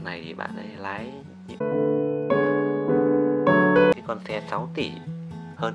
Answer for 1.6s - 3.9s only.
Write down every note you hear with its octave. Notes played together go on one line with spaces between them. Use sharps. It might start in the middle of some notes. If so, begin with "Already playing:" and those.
Already playing: D3 A3 B4
D3 A3
D3 G#3 B3 C#5
D3 G#3 B3
D3 F#3 A3 C#5
B4